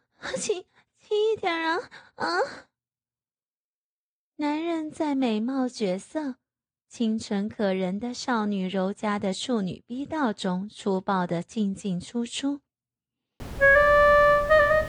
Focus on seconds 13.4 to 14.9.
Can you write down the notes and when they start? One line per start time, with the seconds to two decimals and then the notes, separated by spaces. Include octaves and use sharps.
13.61 C#5
13.76 D5
14.50 D#5
14.60 D5
14.71 D#5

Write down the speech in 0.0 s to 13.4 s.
轻轻一点啊啊！男人在美貌绝色、清纯可人的少女柔佳的处女逼道中粗暴的进进出出。